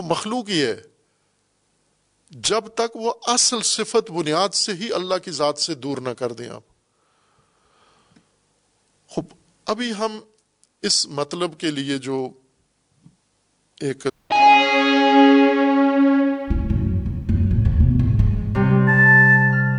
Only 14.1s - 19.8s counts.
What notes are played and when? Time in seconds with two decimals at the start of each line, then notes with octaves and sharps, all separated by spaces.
14.32 C#4 G#4
16.50 E4
16.70 F#2
17.06 D#2
17.29 F#2
17.51 A2
17.65 D#2
17.80 B2
17.99 G#1
18.19 G#3
18.55 C3 G3
18.88 A5
19.52 F6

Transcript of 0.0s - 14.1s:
مخلوق ہی ہے۔ جب تک وہ اصل صفت بنیاد سے ہی اللہ کی ذات سے دور نہ کر دیں آپ۔ خوب، ابھی ہم اس مطلب کے لیے جو ایک